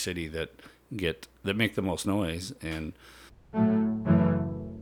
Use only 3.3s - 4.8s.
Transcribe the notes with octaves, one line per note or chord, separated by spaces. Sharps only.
A2 F#3 A3
F#2 C#3 E3 A3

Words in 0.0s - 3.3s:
city that get that make the most noise, and